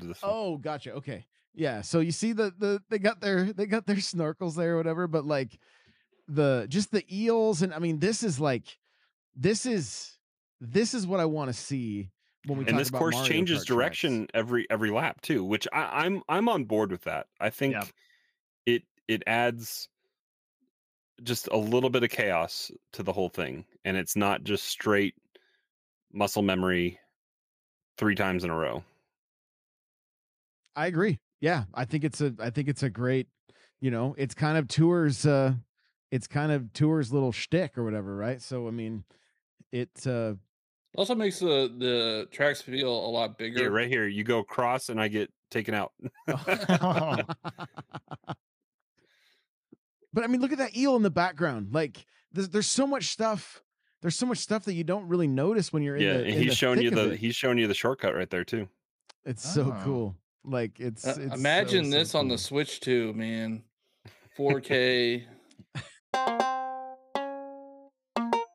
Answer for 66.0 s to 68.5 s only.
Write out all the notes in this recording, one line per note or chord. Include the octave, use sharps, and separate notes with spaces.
C4
A#3
C4
C#4
A#3
A#4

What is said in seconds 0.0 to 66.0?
to this. one. oh gotcha okay yeah so you see the the they got their they got their snorkels there or whatever but like the just the eels and i mean this is like this is this is what i want to see when we and this course Mario changes Kart direction tracks. every every lap too, which I, I'm I'm on board with that. I think Yeah. it it adds just a little bit of chaos to the whole thing, and it's not just straight muscle memory three times in a row. I agree. Yeah, I think it's a I think it's a great, you know, it's kind of tours uh it's kind of tours little shtick or whatever, right? So I mean, it uh also makes the the tracks feel a lot bigger. Yeah, right here, you go across, and I get taken out. But I mean, look at that eel in the background. Like there's there's so much stuff there's so much stuff that you don't really notice when you're in yeah, the and in he's the showing you the he's showing you the shortcut right there too. It's so Oh. cool. Like it's, Uh, it's imagine so, so this on the. Switch too, man. 4K